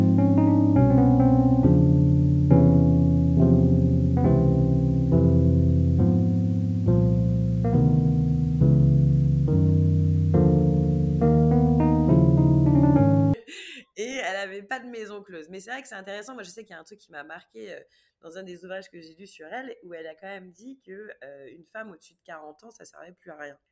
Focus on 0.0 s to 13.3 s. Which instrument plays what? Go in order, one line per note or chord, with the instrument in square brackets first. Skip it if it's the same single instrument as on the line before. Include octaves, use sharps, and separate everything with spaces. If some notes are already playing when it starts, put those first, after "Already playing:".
Already playing: [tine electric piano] G#2 F3 C4
C#4
D#4
D4
C2 B2 C#4
C4
B3
C4
E2 C#3 F3 D4
E2 C3 E3 C#4
E2 C3 F3
B3
C#2 C3 E3 C4
F2 C3 E3
G#2 F3 B3
C2 A#2 F3
A#3
D2 C3 D#3 B3
C#2 C#3 E3
F#2 D#3
D#2 D3 F3 A#3
D#2 D#3 A#3
B3
D#4
D#2 C#3 F3 E4
D#4
D4
C#4
D4
G#2 D#3 C#4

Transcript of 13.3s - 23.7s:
et elle avait pas de maison close. Mais c'est vrai que c'est intéressant. Moi je sais qu'il y a un truc qui m'a marqué euh, dans un des ouvrages que j'ai lu sur elle où elle a quand même dit que euh, une femme au-dessus de 40 ans ça servait plus à rien.